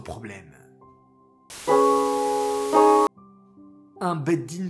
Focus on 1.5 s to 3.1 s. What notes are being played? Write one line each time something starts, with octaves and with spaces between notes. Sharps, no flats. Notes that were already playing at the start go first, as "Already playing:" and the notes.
C#4 G#4 B4
D#4 G#4 C#5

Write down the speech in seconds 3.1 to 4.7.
Un Beddin